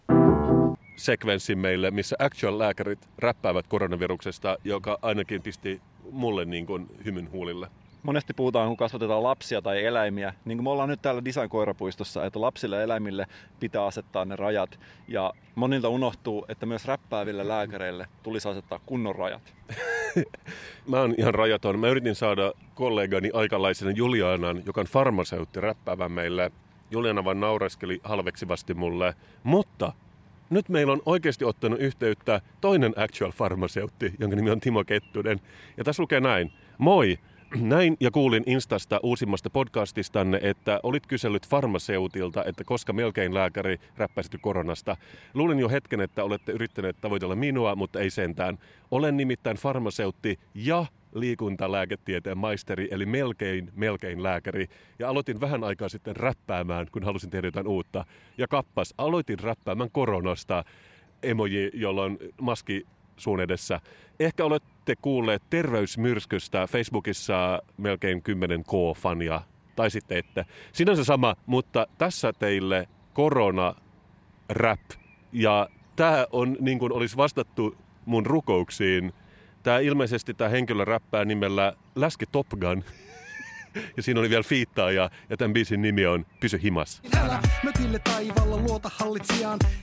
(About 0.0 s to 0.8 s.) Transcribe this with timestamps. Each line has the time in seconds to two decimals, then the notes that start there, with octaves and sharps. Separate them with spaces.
0.09 C3 E3 B3
0.28 D2
0.47 C3 E3 B3